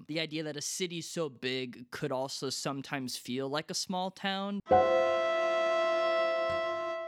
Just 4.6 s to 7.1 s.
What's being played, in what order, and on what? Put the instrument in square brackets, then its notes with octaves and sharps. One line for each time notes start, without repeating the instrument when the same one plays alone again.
[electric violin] F4 E5 [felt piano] C5 F#5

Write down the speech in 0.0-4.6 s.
The idea that a city so big could also sometimes feel like a small town